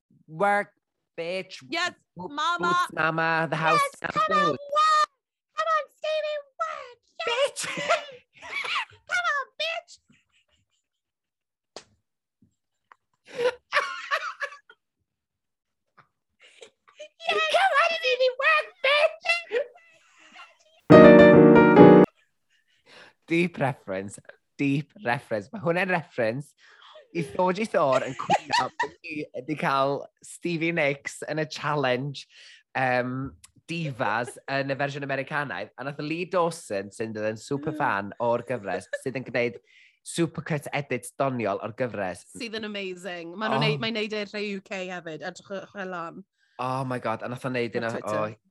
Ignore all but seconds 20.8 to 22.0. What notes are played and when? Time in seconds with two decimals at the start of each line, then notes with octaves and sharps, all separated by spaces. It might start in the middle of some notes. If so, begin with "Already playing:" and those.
20.90 D#3 F#3 A#3 D4 D#5
21.04 D5
21.19 D5
21.33 D#3 F#3 A#3 D4
21.55 A#4
21.76 D#3 F#3 B3 D4 G#4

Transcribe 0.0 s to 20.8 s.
work, bitch. Yes, bo- mama. Boots mama, the house. Yes, come on, work! Come on, Stevie, work! Bitch! Come on, bitch! Come on, Stevie, work, bitch!